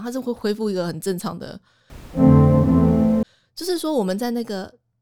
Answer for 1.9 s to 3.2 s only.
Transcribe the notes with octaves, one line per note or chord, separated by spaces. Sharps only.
F2 D3 A3 C4
E2 E3 A3 C4